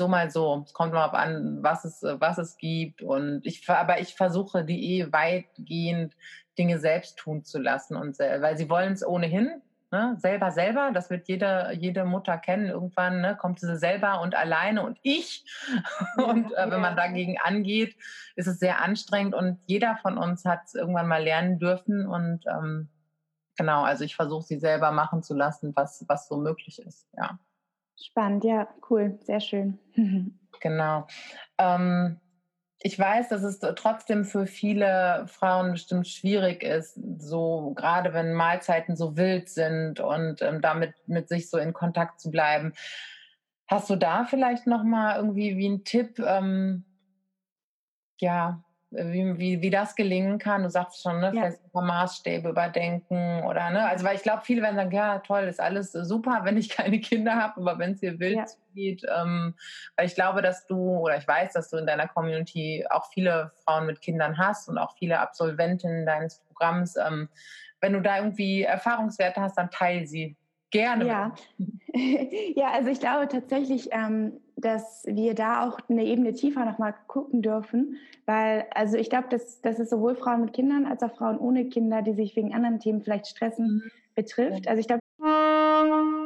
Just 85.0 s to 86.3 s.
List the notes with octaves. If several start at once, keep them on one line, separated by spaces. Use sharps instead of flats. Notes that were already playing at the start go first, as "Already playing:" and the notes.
D#4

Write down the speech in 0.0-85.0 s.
so, mal so. Es kommt mal auf an, was es, was es gibt. Und ich, aber ich versuche die eh weitgehend Dinge selbst tun zu lassen und weil sie wollen es ohnehin. Ne? Selber, selber, das wird jede, jede Mutter kennen. Irgendwann ne, kommt sie selber und alleine und ich. und äh, wenn man dagegen angeht, ist es sehr anstrengend und jeder von uns hat es irgendwann mal lernen dürfen. Und ähm, genau, also ich versuche sie selber machen zu lassen, was, was so möglich ist. Ja. Spannend, ja, cool, sehr schön. genau. Ähm, ich weiß, dass es trotzdem für viele Frauen bestimmt schwierig ist, so gerade wenn Mahlzeiten so wild sind und ähm, damit mit sich so in Kontakt zu bleiben. Hast du da vielleicht noch mal irgendwie wie ein Tipp, ähm, ja, wie, wie, wie das gelingen kann. Du sagst schon, ne, ja. vielleicht ein paar Maßstäbe überdenken oder ne, also weil ich glaube, viele werden sagen, ja toll, ist alles super, wenn ich keine Kinder habe, aber wenn es dir wild ja. geht, ähm, weil ich glaube, dass du oder ich weiß, dass du in deiner Community auch viele Frauen mit Kindern hast und auch viele Absolventinnen deines Programms. Ähm, wenn du da irgendwie Erfahrungswerte hast, dann teil sie gerne. Ja, ja also ich glaube tatsächlich, ähm, dass wir da auch eine Ebene tiefer nochmal gucken dürfen, weil, also ich glaube, dass, dass es sowohl Frauen mit Kindern als auch Frauen ohne Kinder, die sich wegen anderen Themen vielleicht stressen, mhm. betrifft. Also ich glaube,